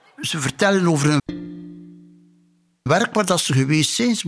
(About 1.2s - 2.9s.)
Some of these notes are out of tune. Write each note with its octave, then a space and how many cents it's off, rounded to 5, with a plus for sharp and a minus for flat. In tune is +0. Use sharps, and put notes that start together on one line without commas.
F3 +0 D4 +5